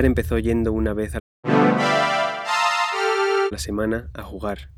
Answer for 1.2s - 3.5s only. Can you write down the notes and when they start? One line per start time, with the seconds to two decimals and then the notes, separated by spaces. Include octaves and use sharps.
1.44 B2 D3 F3 G3 A3 B3
1.76 D5 E5 F5 G5 B5
2.44 F5 A5 A#5 C6 D#6 E6
2.92 G4 A4 F6